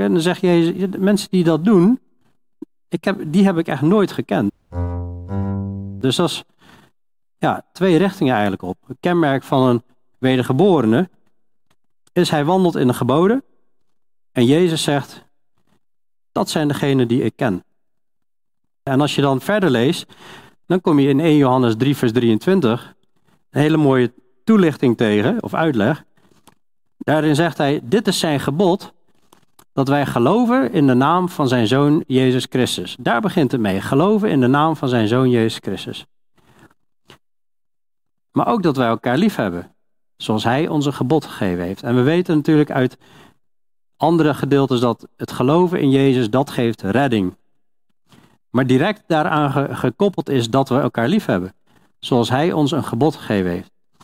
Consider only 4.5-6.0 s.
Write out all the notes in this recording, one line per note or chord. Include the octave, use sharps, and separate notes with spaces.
F2
G2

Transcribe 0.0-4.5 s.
En dan zeg je, mensen die dat doen, ik heb, die heb ik echt nooit gekend.